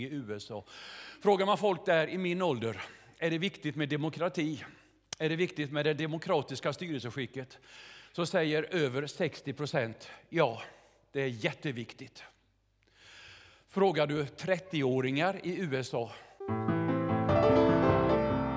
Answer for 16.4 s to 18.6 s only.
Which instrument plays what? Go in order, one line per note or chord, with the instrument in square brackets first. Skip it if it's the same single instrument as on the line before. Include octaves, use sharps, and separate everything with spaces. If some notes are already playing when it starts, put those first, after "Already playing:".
Already playing: [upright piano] G4
A2
E3
C4
A2
C2 D5
E5
A4 D5
C3
E4 A4
E3 A4
G4 C5
C2
A3 A4 D5
C3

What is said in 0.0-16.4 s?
i USA. Frågar man folk där i min ålder, är det viktigt med demokrati? Är det viktigt med det demokratiska styrelseskicket? Så säger över 60 procent, ja, det är jätteviktigt. Frågar du 30-åringar i USA